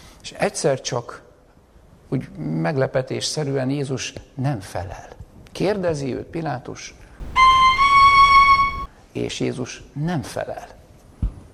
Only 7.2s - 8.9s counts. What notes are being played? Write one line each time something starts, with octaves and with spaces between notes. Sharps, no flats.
C6
C#6